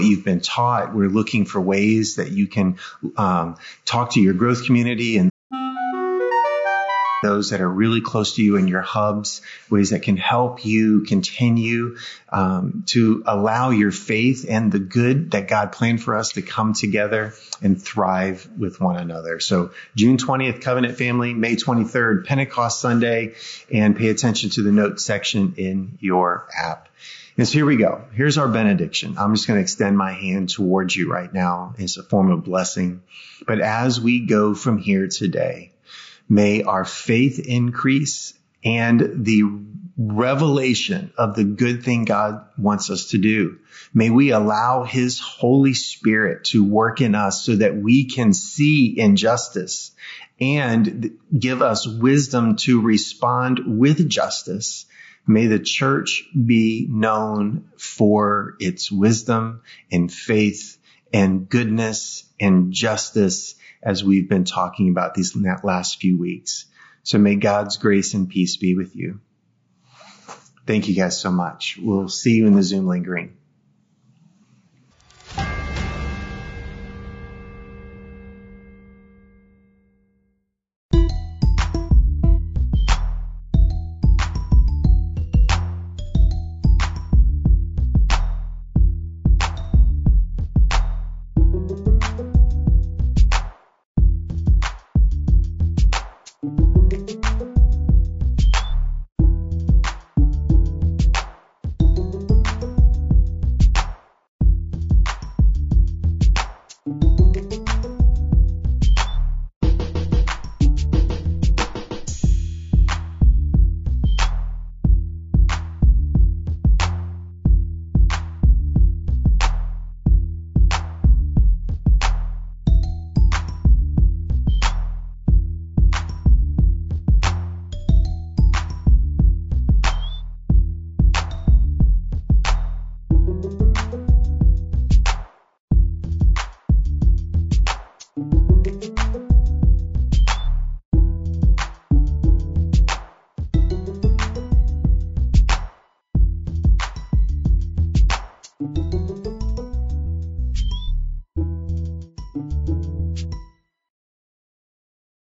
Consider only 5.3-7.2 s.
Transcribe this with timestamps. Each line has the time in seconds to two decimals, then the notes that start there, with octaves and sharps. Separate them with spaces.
5.52 C4
5.76 F#5
5.93 F#4
6.20 B4
6.31 A#5
6.44 D5
6.65 G5
6.89 B5
7.05 C#6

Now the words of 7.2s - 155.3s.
those that are really close to you in your hubs, ways that can help you continue um, to allow your faith and the good that God planned for us to come together and thrive with one another. So June 20th, Covenant Family, May 23rd, Pentecost Sunday, and pay attention to the notes section in your app. And so here we go. Here's our benediction. I'm just going to extend my hand towards you right now as a form of blessing. But as we go from here today, may our faith increase and the revelation of the good thing God wants us to do. May we allow his Holy Spirit to work in us so that we can see injustice and give us wisdom to respond with justice. May the church be known for its wisdom and faith and goodness and justice as we've been talking about these last few weeks. So may God's grace and peace be with you. Thank you guys so much. We'll see you in the Zoom lingering.